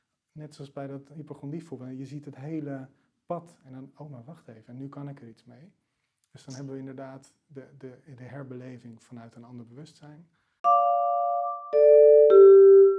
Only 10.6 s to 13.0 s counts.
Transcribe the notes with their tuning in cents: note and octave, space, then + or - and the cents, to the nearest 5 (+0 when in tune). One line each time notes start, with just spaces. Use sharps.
D5 -45 F5 +0 D6 +0
A4 +0 D5 +10
G4 -5 E6 +40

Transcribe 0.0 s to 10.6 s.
net zoals bij dat hypochondrie voorbeeld, je ziet het hele pad. En dan, oh maar wacht even, en nu kan ik er iets mee. Dus dan hebben we inderdaad de, de, de herbeleving vanuit een ander bewustzijn.